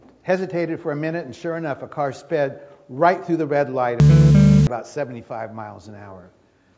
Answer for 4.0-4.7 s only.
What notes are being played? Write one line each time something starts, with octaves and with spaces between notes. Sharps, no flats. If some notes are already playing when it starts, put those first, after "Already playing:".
Already playing: D2 D3
E3
G3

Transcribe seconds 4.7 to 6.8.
about 75 miles an hour.